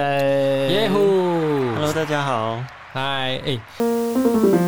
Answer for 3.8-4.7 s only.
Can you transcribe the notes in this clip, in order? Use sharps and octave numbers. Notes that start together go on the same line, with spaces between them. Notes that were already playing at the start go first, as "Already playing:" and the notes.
Already playing: A#3
C4
A#3
A3
G3
F3